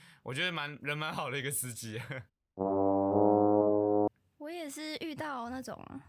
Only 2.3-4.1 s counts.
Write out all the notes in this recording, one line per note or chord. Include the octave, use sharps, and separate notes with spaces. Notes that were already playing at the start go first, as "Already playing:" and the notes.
G2
G#2
G#2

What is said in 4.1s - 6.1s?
我也是遇到那种。